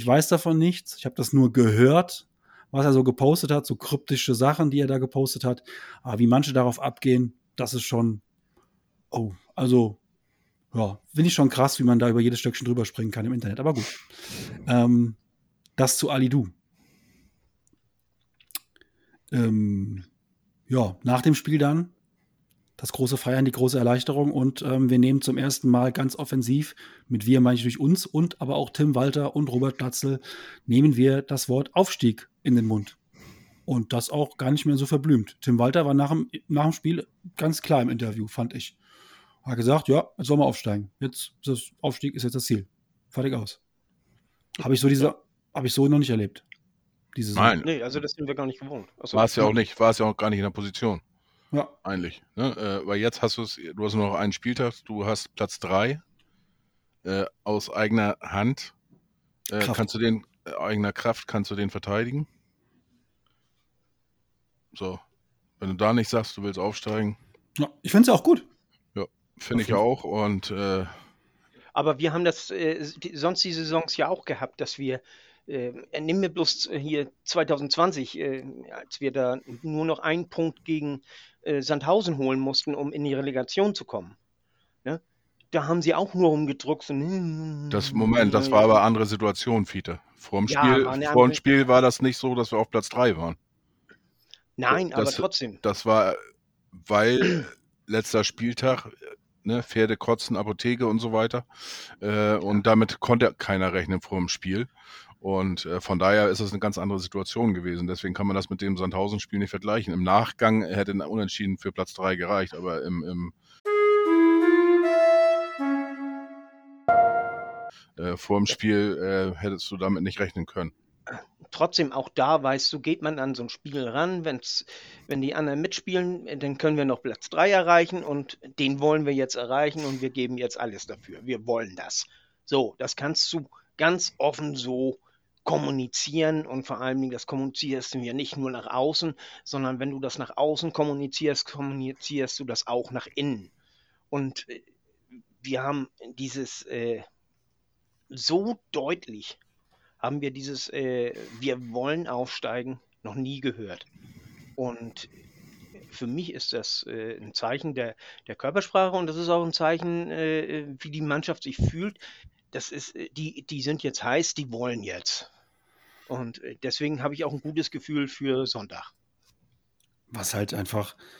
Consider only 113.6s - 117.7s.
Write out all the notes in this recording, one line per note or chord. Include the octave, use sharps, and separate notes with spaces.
G#4
E4
F4
E5
C#4
F5